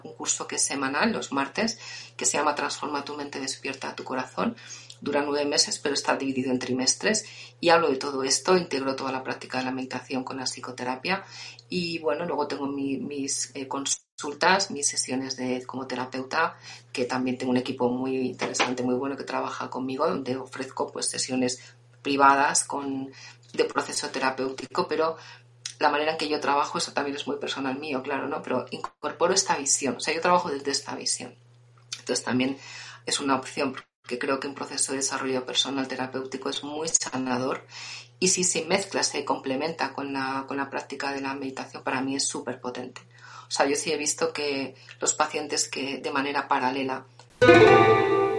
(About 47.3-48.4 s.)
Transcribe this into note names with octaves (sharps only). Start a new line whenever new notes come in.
B3
F4
F#4
A4
G4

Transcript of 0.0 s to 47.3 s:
curso que es semanal, los martes, que se llama Transforma tu mente, despierta tu corazón dura nueve meses, pero está dividido en trimestres y hablo de todo esto, integro toda la práctica de la meditación con la psicoterapia y bueno, luego tengo mis eh, consultas, mis sesiones de como terapeuta, que también tengo un equipo muy interesante, muy bueno que trabaja conmigo, donde ofrezco pues sesiones privadas con de proceso terapéutico, pero la manera en que yo trabajo, eso también es muy personal mío, claro, ¿no? Pero incorporo esta visión, o sea, yo trabajo desde esta visión. Entonces también es una opción porque creo que un proceso de desarrollo personal terapéutico es muy sanador y si se mezcla, se complementa con la, con la práctica de la meditación, para mí es súper potente. O sea, yo sí he visto que los pacientes que de manera paralela